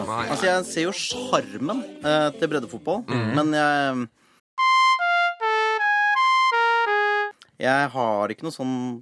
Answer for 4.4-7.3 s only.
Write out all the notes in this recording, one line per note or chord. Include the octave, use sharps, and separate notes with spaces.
C6
F5
A4
G#5
C6
A#4
G#4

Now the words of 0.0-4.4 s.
Nei, nei. Altså, Jeg ser jo sjarmen eh, til breddefotball, men jeg,